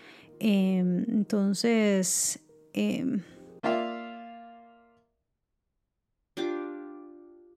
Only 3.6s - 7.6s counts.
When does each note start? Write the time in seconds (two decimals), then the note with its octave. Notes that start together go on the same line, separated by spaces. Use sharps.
3.63 A#3 F4 D5 E5 F5
6.37 D4 F4 G4 D6